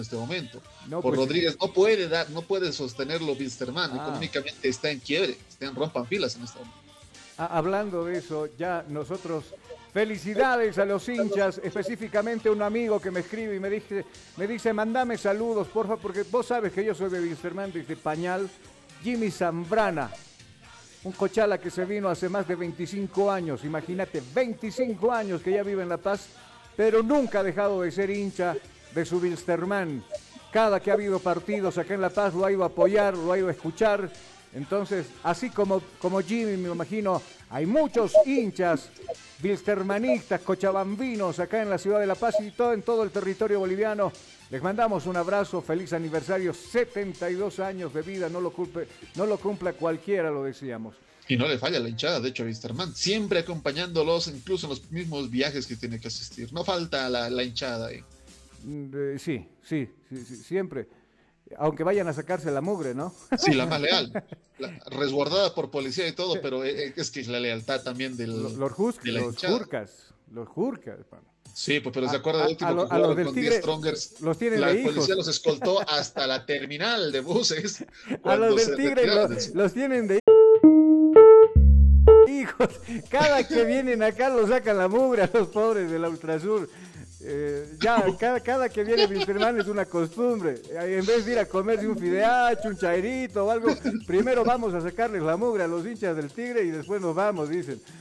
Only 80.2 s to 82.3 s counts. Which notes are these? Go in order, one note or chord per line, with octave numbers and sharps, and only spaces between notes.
A4
D#4
A4
C#2
A4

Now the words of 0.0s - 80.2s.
este momento. No, por pues- Rodríguez no puede dar, no puede sostenerlo Winsterman. Ah. Económicamente está en quiebre, está en rompan filas en este momento. Ah, hablando de eso, ya nosotros felicidades a los hinchas, específicamente un amigo que me escribe y me dice, me dice, mandame saludos, porfa, porque vos sabes que yo soy de Wilstermann desde Pañal, Jimmy Zambrana, un cochala que se vino hace más de 25 años, imagínate, 25 años que ya vive en La Paz, pero nunca ha dejado de ser hincha de su Wilstermann. Cada que ha habido partidos acá en La Paz lo ha ido a apoyar, lo ha ido a escuchar. Entonces, así como, como Jimmy, me imagino, hay muchos hinchas wilstermanistas, cochabambinos acá en la ciudad de La Paz y todo en todo el territorio boliviano. Les mandamos un abrazo, feliz aniversario, 72 años de vida, no lo, culpe, no lo cumpla cualquiera, lo decíamos. Y no le falla la hinchada, de hecho, a Winsterman. Siempre acompañándolos, incluso en los mismos viajes que tiene que asistir. No falta la, la hinchada ahí. Mm, eh, sí, sí, sí, sí, siempre. Aunque vayan a sacarse la mugre, ¿no? Sí, la más leal. La- resguardada por policía y todo, pero eh, es que es la lealtad también del, Los, los, de la los jurcas, los jurcas, pana. Sí, pues, pero se acuerda del último a lo- a los jugaron del con Tigre, 10 Strongers. los tienen la de hijos. policía los escoltó hasta la terminal de buses. A los del Tigre los tienen de